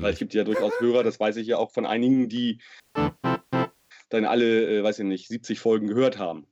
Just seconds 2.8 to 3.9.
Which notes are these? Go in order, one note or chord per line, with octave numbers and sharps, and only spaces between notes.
E2 D3 A3 D4 A4
C3 F3 C4 E4 A4
C3 F3 C4 E4 A4